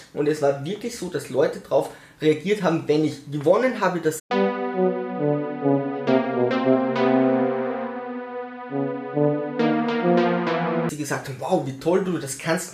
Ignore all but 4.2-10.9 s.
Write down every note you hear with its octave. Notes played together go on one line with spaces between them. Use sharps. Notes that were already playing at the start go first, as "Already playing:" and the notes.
G3 B3
F#3
D3
C#3
C3 A#3
B2
C4
C3
C3 B3
C#3
D3
D#3 A#3
A#3
F3
F3
E3